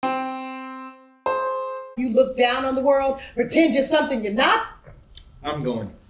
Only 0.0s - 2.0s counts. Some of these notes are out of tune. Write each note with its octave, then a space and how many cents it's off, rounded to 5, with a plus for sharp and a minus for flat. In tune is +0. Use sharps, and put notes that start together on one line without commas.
C4 -5 G5 +0
G#4 +30 C5 +0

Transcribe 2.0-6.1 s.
you look down on the world? Pretend you're something you're not? I'm going.